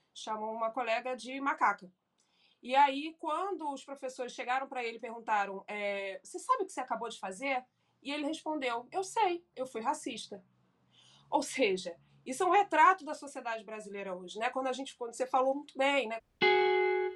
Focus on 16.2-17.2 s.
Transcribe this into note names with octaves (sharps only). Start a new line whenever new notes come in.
F#4 G#4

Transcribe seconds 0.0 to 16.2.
Chamou uma colega de macaca. E aí, quando os professores chegaram para ele e perguntaram: é, Você sabe o que você acabou de fazer? E ele respondeu: Eu sei, eu fui racista. Ou seja, isso é um retrato da sociedade brasileira hoje, né? Quando a gente, quando você falou muito bem, né?